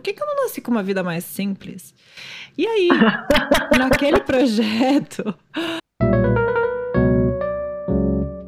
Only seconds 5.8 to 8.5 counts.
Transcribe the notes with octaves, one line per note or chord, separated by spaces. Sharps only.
B1 A#2 G3 E5
C#5
B4
A#4
B4
A#4
B4
C#2 B2 F#3 C#5
D5
C#2 C#3 F#3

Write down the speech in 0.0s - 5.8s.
que, que eu não nasci com uma vida mais simples? E aí, naquele projeto,